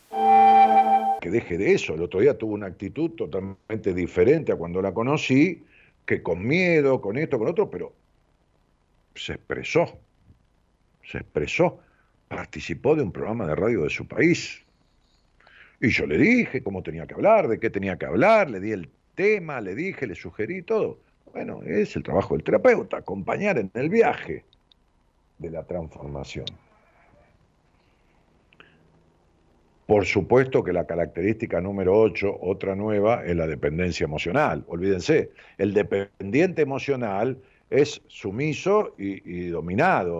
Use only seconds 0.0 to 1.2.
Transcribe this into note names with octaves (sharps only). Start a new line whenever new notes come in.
A3 G5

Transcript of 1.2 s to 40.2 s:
que deje de eso. El otro día tuvo una actitud totalmente diferente a cuando la conocí, que con miedo, con esto, con otro, pero se expresó, se expresó, participó de un programa de radio de su país, y yo le dije cómo tenía que hablar, de qué tenía que hablar, le di el tema, le dije, le sugerí todo. Bueno, es el trabajo del terapeuta, acompañar en el viaje de la transformación. Por supuesto que la característica número 8, otra nueva, es la dependencia emocional. Olvídense, el dependiente emocional es sumiso y, dominado,